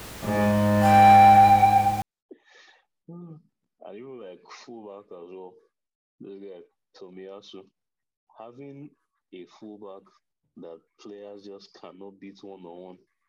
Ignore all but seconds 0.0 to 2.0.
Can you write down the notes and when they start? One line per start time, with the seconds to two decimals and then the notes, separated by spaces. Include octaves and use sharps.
0.24 G#2
0.82 G5